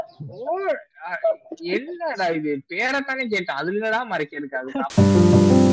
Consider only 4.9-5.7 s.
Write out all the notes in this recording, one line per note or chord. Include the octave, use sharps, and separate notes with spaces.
G2
F3
G2
C4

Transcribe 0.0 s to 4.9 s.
அஹ், என்னடா இது? பேரைத்தானே கேட்டேன். அதுல என்னடா மறைக்க இருக்காது